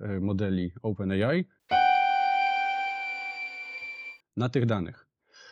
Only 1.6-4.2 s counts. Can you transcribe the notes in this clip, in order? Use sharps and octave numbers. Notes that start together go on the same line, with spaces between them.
F#5 G5 D7